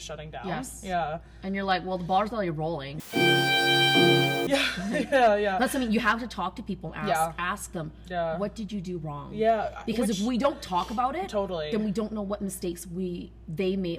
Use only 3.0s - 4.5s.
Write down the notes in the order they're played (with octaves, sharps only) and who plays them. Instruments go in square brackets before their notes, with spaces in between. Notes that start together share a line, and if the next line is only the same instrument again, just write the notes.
[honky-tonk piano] C#3 F3 A#3 [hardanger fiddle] G5
[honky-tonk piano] C#3 F3 A#3